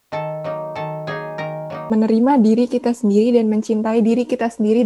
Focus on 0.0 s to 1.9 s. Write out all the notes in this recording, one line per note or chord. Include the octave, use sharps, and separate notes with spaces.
D#3 A4 A5
F#3 A#3 D#4
D#3 A4 A5
F#3 A#3 D#4 G#4 G#5
D#3 A#4 A#5
F#3 A#3 D#4